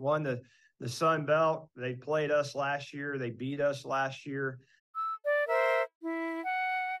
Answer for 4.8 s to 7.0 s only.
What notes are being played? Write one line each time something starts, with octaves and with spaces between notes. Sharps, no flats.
E6
D5
A#4 C5 E5
E4
F#5